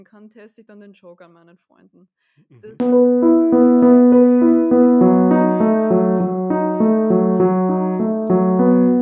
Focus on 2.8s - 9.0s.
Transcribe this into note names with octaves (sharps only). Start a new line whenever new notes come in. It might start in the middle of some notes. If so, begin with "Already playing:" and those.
Already playing: B3
B4
E4
B3
B3
B4
E4
B3
F#3
D#4
A3
F#3
F#3
D#4
A3
F#3
F#3
D#4
A3
F#3
B3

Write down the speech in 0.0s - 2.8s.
kann, teste ich dann den Joke an meinen Freunden. Mhm.